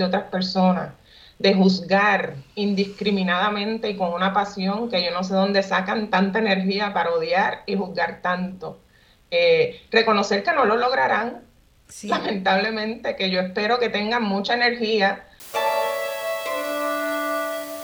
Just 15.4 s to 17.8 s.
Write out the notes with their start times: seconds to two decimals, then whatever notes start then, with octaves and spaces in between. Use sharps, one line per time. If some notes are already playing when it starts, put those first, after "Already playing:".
15.54 A#3 C#5 D5 E5 A5
16.46 D4 C5 D5